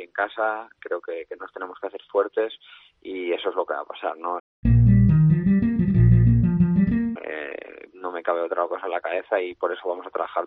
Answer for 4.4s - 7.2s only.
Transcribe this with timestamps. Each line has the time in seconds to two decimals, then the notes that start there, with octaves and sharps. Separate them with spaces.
4.65 A#1 A#2 A#3
4.86 G3
5.09 D#3
5.30 F3
5.46 G3
5.62 A#3
5.79 F3
5.88 G3
5.94 A#1 A#2 F3
6.11 F3
6.26 A#3
6.43 F3
6.60 F3
6.76 G3
6.87 G3
6.91 A#3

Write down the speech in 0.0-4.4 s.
en casa, creo que, nos tenemos que hacer fuertes y eso es lo que va a pasar, ¿no?